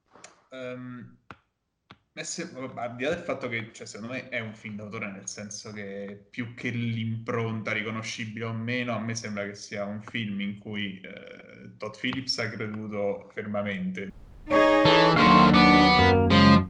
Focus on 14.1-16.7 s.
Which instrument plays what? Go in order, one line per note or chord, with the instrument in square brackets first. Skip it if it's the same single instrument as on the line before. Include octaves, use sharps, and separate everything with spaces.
[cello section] D#4 G#4 [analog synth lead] C#5
[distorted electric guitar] E3 [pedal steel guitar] A4
[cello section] D#2 F#3 [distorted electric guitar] D3 D#3 [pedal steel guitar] C5 F5 [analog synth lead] C#6
[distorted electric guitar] B3 [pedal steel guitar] D4 [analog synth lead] D6
[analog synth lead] F#2 [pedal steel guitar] A#3
[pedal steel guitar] C#3 G#3 [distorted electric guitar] F3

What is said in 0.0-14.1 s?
um, al di là del fatto che cioè, secondo me è un film d'autore nel senso che più che l'impronta riconoscibile o meno a me sembra che sia un film in cui eh, Todd Phillips ha creduto fermamente.